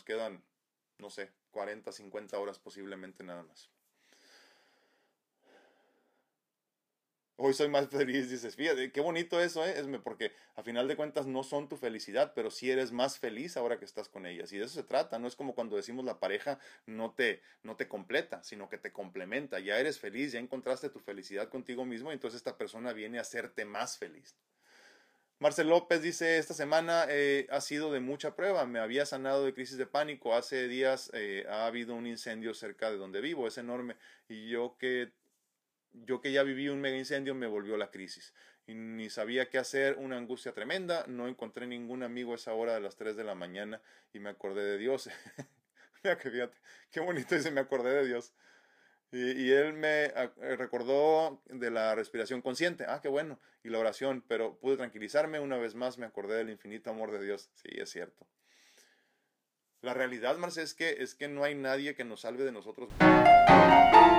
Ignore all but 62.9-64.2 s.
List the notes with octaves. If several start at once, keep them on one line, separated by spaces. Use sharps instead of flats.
B2 D#3 F#3
F5
G#2 C#3 F3 F#3 D#5 G5
F5 F#5 A#5
E4 F4 A4 A5 A#5 D#6